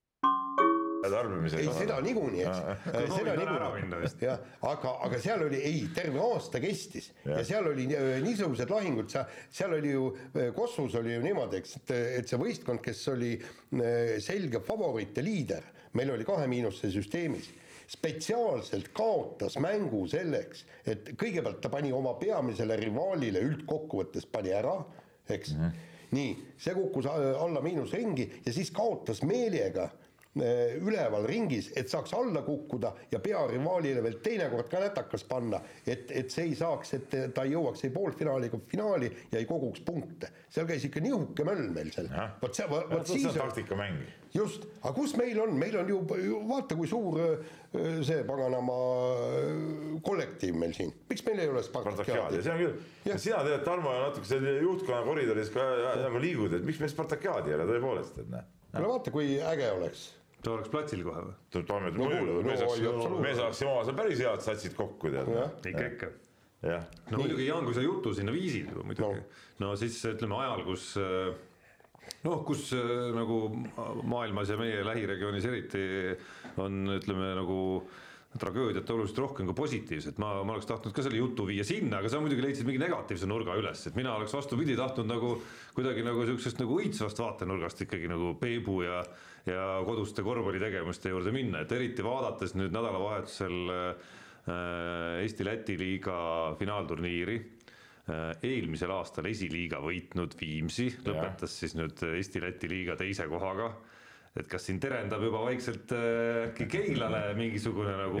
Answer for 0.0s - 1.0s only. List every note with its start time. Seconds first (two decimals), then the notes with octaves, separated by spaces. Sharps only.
0.23 C#4 C6 D6
0.58 E4 G#4 C#5 C#6 D#6